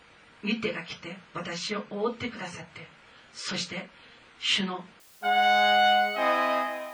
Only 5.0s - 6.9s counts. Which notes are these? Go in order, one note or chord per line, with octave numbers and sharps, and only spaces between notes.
G#3 F#5
C4 E4 D#5 G#5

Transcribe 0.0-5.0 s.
御手が来て私を覆ってくださってそして主の